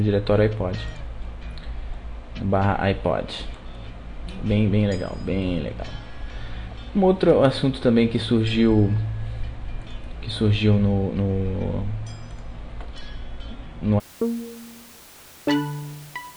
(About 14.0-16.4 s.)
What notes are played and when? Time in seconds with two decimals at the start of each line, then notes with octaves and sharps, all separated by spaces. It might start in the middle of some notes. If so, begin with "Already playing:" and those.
14.21 A#3
15.47 D3 A5 B5 F#6
16.16 B5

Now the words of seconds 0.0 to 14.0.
diretório iPod barra iPod. Bem, bem legal, bem legal. Um outro assunto também que surgiu que surgiu no, no, no